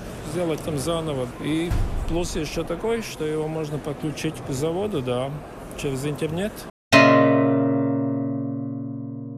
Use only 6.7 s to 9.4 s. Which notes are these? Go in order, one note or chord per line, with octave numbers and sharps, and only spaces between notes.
A#2 C#3 D#5 E5 C6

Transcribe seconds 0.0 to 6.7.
сделать там заново. И плюс еще такой, что его можно подключить к заводу, да, через интернет,